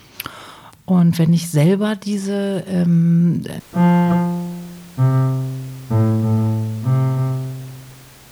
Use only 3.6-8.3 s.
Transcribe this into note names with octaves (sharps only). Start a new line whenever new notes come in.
F3
C3
A2
A2
C3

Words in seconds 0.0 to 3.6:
Und wenn ich selber diese, ähm,